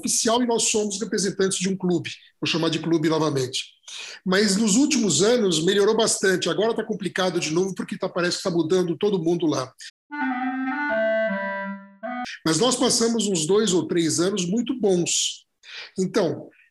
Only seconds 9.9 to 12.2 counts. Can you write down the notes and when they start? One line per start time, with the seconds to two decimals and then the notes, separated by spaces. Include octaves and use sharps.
10.12 D4
10.21 C4
10.31 B3
10.41 C4
10.51 C4
10.66 C4
10.71 D4
10.90 A3
11.29 G3
12.03 A3
12.07 B3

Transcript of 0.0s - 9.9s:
oficial e nós somos representantes de um clube, vou chamar de clube novamente. Mas nos últimos anos melhorou bastante. Agora está complicado de novo porque tá, parece que está mudando todo mundo lá.